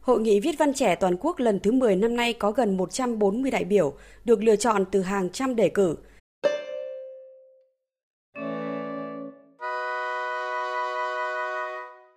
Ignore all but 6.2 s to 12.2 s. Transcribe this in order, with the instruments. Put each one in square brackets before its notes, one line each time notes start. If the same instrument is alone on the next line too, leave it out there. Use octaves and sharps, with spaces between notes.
[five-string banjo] C5 D5
[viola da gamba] E3 A3 [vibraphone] C#4 C#5 [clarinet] D5
[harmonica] F#4 B4 D#5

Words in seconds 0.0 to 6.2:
Hội nghị viết văn trẻ toàn quốc lần thứ 10 năm nay có gần 140 đại biểu, được lựa chọn từ hàng trăm đề cử.